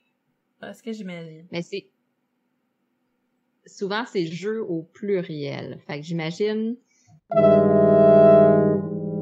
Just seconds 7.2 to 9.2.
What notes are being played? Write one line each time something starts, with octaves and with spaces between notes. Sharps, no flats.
G2 D#3 G#3 E5
E5
G#2 E3 G3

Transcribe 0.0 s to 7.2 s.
Est-ce que j'imagine? Mais c'est... Souvent, c'est jeu au pluriel. Fait que j'imagine